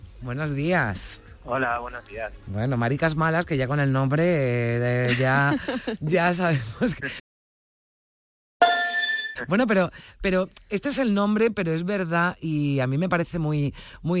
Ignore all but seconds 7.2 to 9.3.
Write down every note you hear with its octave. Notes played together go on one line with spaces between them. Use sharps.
F5 A6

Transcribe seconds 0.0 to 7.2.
Buenos días. Hola, buenos días. Bueno, maricas malas, que ya con el nombre eh, ya, ya sabemos que...